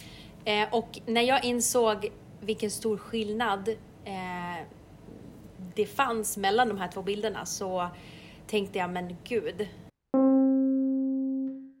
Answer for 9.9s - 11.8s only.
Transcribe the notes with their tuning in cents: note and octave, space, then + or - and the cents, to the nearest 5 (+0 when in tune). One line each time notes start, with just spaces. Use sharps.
C4 +30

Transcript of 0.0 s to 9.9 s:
Eh, och när jag insåg vilken stor skillnad eh, det fanns mellan de här två bilderna så tänkte jag, men gud,